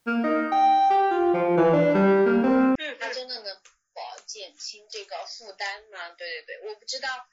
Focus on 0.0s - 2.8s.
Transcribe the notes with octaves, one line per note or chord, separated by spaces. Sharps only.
A#3
D#4
G5
G4
F4
F3
E3
D4
G3
A#3
C4